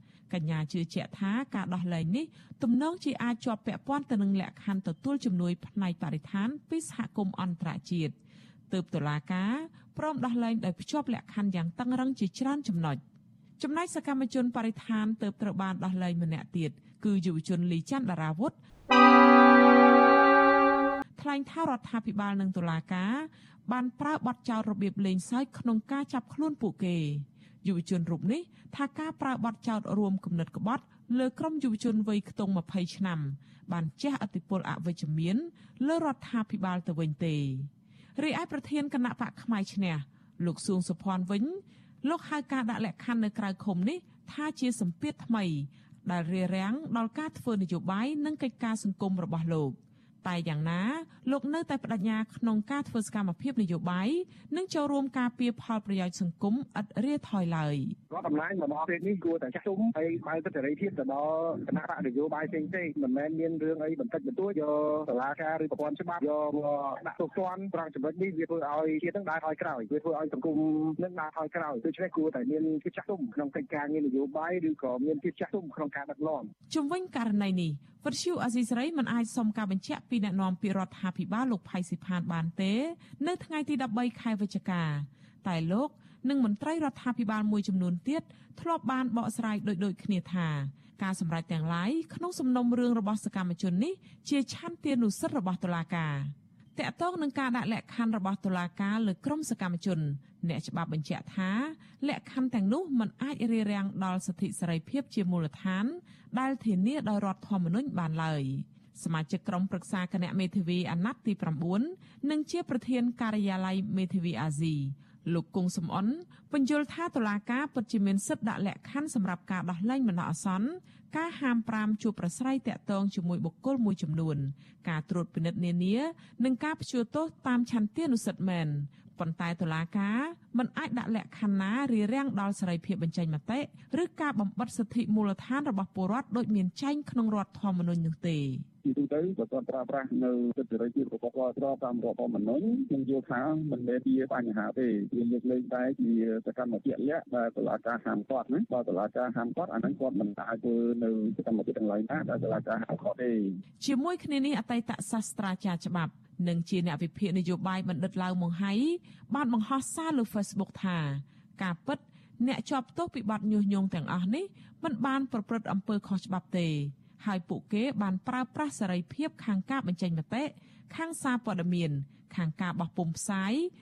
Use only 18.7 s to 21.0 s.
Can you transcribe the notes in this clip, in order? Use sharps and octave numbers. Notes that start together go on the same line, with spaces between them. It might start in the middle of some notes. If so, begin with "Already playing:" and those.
B3 C#4 G4 G5 B5 D#6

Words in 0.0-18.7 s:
កញ្ញាជឿជាក់ថាការដោះលែងនេះទំនងជាអាចជាប់ពាក់ព័ន្ធទៅនឹងលក្ខខណ្ឌទទួលជំនួយផ្នែកបរិស្ថានពីសហគមន៍អន្តរជាតិទើបតុលាការព្រមដោះលែងដោយភ្ជាប់លក្ខខណ្ឌយ៉ាងតឹងរឹងជាច្រើនចំណុចចំណែកសកម្មជនបរិស្ថានទើបត្រូវបានដោះលែងម្នាក់ទៀតគឺយុវជនលីច័ន្ទដារាវុធ